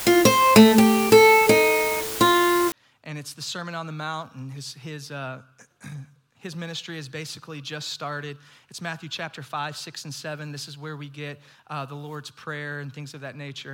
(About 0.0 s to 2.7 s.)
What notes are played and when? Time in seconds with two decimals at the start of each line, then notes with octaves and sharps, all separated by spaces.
0.07 F4
0.25 C5
0.56 A3
0.78 G4
1.12 A4
1.49 D#4
2.21 F4